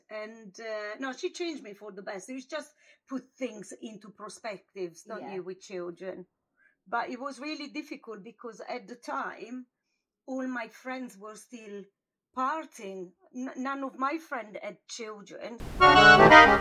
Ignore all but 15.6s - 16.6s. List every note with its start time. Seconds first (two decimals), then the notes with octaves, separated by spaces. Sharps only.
15.81 C#3 D4 F#4 C#6 F6
15.95 D3 G#3 F#5 C#6 E6 F#6
16.17 B2 D#3 E3 F#3 A3 G4
16.30 D#4 A#4 D#5 F5 B5
16.45 G#3 C#4 G4